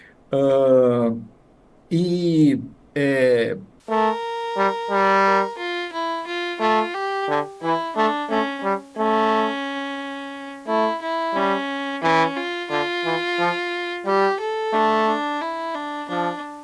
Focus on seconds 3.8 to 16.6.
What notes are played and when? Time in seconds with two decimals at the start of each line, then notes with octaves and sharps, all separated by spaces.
3.89 A3 A#4
4.57 G3
4.91 G3
5.25 A#4
5.58 F4
5.92 E4
6.27 F4
6.60 A3 F4
6.94 G4
7.29 D3
7.62 E3 E4
7.96 A3 D4
8.30 A3 C#4
8.63 G3
8.98 A3 C#4
10.67 A3 E4
11.01 E4
11.34 G3 C#4
12.03 E3 C#4
12.37 F4
12.70 D3 F4
13.04 E3
13.39 F3
14.06 G3 G4
14.40 A4
14.74 A3 D4
15.07 D4
15.41 E4
15.75 D4
16.09 F3 D4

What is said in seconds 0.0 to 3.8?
uh, e é,